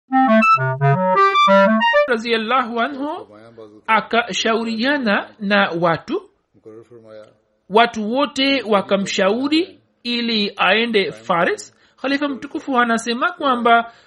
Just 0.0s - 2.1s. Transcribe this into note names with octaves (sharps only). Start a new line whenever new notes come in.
C4
A3
E6
C3
C#3
F#3
G4
D6
G3
A3
A#5
D5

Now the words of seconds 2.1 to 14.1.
raziallahu anhu akashauriana na watu. Watu wote wakamshauri ili aende faris. Khalifa mtukufu anasema kwamba